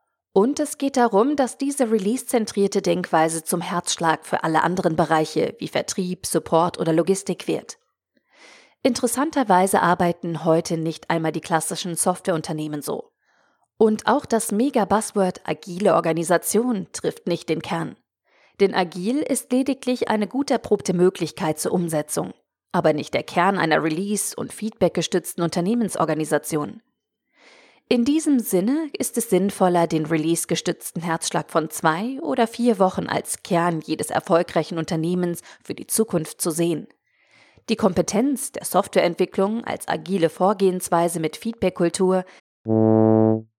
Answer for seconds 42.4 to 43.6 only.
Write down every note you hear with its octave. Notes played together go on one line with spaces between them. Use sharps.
A2